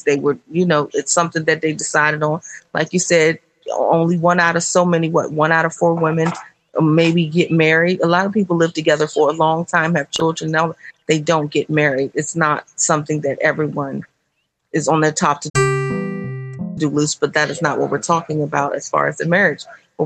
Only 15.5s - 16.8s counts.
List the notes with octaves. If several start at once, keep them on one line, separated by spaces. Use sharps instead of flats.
C#3 G4
E3 G3 B3
C3
F3 G#3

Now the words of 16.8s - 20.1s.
do list, but that is not what we're talking about as far as the marriage. But